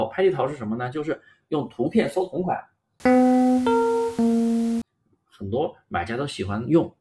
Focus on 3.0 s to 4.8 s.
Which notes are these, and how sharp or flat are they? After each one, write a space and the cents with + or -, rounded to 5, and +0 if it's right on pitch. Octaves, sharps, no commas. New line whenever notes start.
B3 +45
A#4 -20
A#3 -20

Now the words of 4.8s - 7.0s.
很多买家都喜欢用。